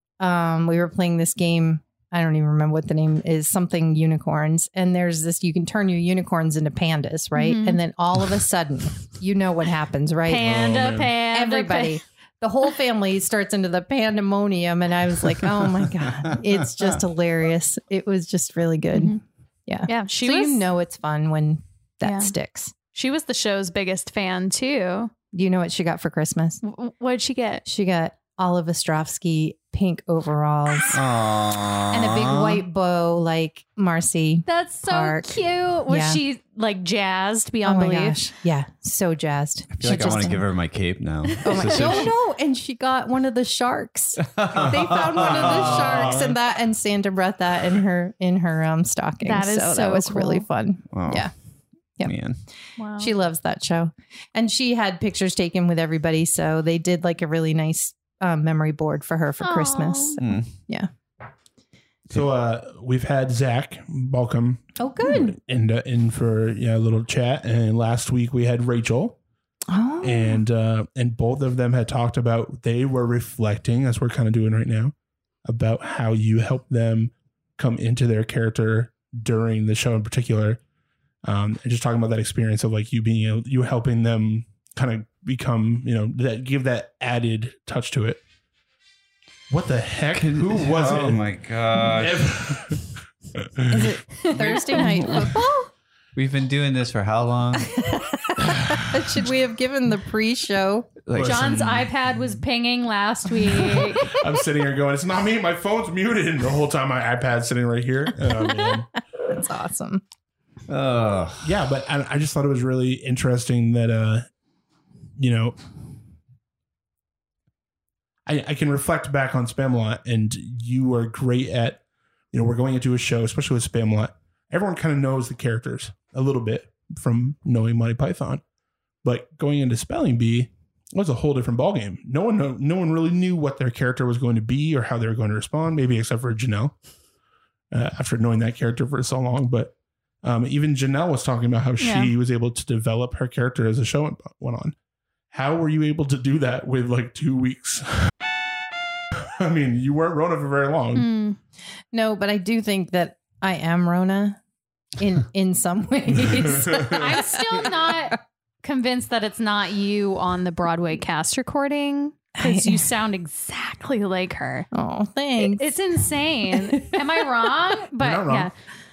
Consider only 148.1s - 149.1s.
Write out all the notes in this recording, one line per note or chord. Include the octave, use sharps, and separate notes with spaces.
F#5 A5
F5